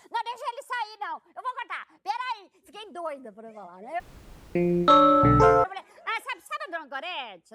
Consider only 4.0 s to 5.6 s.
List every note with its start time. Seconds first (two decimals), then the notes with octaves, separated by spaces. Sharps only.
4.55 F3
4.88 D4 C#5 E6
5.23 B1 D3
5.40 A4 C5 F5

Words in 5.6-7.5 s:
Eu falei, ah, sabe, sabe a dona Gorete?